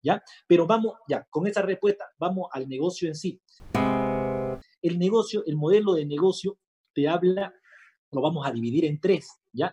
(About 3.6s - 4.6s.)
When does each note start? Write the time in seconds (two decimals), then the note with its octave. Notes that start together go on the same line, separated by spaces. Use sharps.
3.74 C3 G#3 B3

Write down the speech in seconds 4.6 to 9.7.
El negocio, el modelo de negocio te habla, lo vamos a dividir en tres, ¿ya?